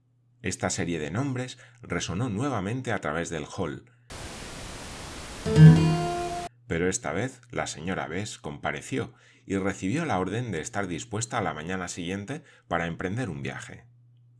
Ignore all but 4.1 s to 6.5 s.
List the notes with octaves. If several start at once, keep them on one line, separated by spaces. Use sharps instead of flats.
A3
D#3
B3
F4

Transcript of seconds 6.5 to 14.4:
pero esta vez la señora Bess compareció y recibió la orden de estar dispuesta a la mañana siguiente para emprender un viaje.